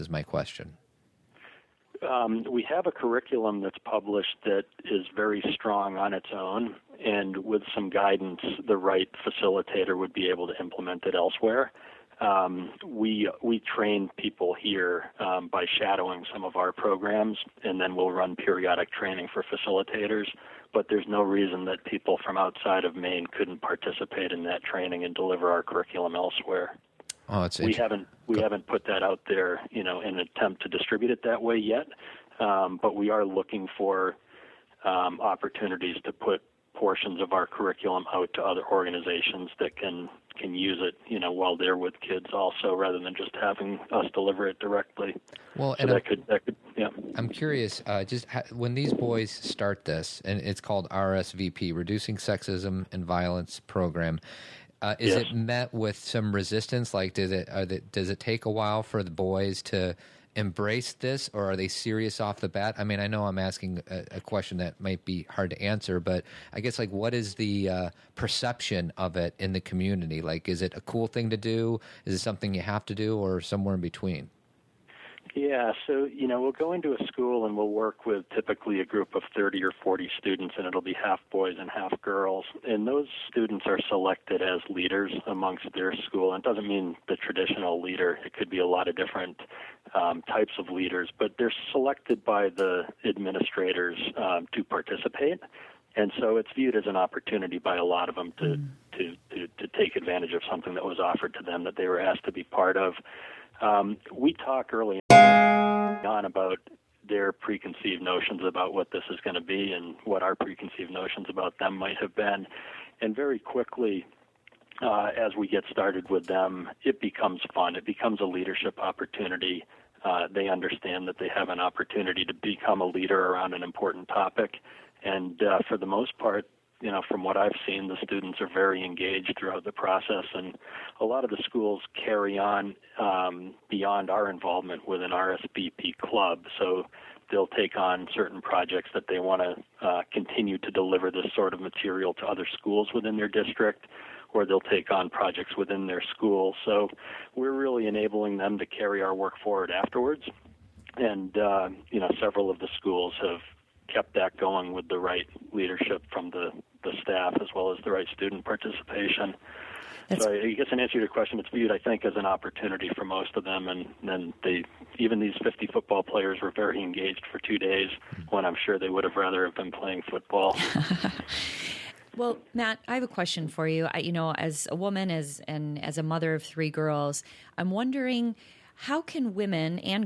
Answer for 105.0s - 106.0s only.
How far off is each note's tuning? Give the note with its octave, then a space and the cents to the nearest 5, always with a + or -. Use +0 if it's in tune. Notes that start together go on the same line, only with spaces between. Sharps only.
G#3 +0 F5 +0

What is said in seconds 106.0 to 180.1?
on about their preconceived notions about what this is going to be and what our preconceived notions about them might have been. And very quickly, uh, as we get started with them, it becomes fun. It becomes a leadership opportunity. Uh, they understand that they have an opportunity to become a leader around an important topic. And uh, for the most part, you know, from what I've seen, the students are very engaged throughout the process, and a lot of the schools carry on um, beyond our involvement with an RSVP club. So they'll take on certain projects that they want to uh, continue to deliver this sort of material to other schools within their district, or they'll take on projects within their school. So we're really enabling them to carry our work forward afterwards. And uh, you know, several of the schools have kept that going with the right leadership from the, the staff as well as the right student participation. That's so I guess in answer to your question, it's viewed, I think, as an opportunity for most of them, and then they, even these 50 football players were very engaged for two days when I'm sure they would have rather have been playing football. Well, Matt, I have a question for you. I, you know, as a woman, as and as a mother of three girls, I'm wondering how can women and